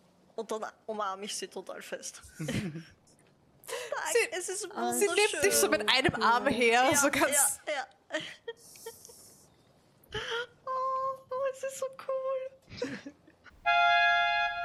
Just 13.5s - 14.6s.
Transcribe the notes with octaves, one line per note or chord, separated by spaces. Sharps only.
F5 G#5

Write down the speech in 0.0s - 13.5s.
und dann umarme ich sie total fest. Nein, Sie- es ist Sie wunderschön. nimmt dich so mit einem Arm her, ja, so ganz. Ja, ja. oh, es ist so cool.